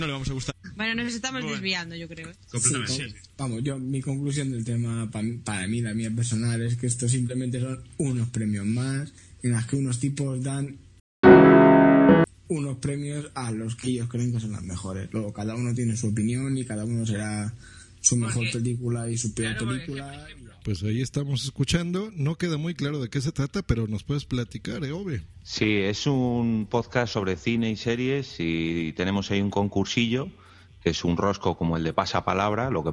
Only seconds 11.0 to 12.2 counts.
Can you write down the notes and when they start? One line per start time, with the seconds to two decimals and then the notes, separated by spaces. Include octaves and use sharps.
11.23 C#2 C#3 E3 F#4
11.44 E4
12.09 E3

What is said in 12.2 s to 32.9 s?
unos premios a los que ellos creen que son los mejores. Luego, cada uno tiene su opinión y cada uno será su mejor Porque- película y su peor Claro, película. Pues ahí estamos escuchando. No queda muy claro de qué se trata, pero nos puedes platicar, ¿eh, Ove? Sí, es un podcast sobre cine y series y tenemos ahí un concursillo que es un rosco como el de Pasapalabra, lo que